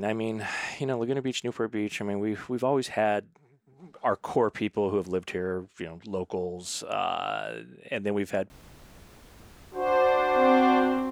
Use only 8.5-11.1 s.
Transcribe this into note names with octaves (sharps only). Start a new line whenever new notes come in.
D4 F#4 C5
C4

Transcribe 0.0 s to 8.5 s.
I mean, you know, Laguna Beach, Newport Beach. I mean, we've we've always had our core people who have lived here, you know, locals, uh, and then we've had